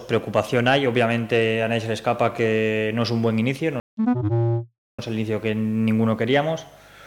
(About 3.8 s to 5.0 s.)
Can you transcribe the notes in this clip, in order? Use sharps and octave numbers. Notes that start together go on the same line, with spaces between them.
A3
B3
B2
G#2
A#2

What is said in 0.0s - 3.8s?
Preocupación hay, obviamente a nadie se le escapa que no es un buen inicio, no